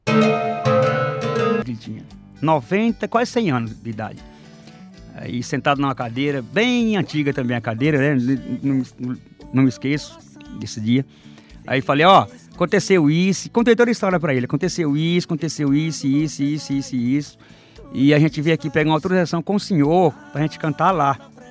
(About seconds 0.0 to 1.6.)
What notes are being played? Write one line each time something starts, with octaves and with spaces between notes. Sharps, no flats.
D3 A3 D#4
D#5 F5
A2 C#3 C4
D3 B3
D3 A#3
G#3 A#3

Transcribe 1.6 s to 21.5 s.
que ele tinha. 90, quase 100 anos de idade. Aí sentado numa cadeira, bem antiga também a cadeira, né? Não, não- não me esqueço desse dia. Aí falei, ó, aconteceu isso, contei toda a história pra ele. Aconteceu isso, aconteceu isso, isso, isso, isso, e isso. E a gente veio aqui pegar uma autorização com o senhor pra gente cantar lá,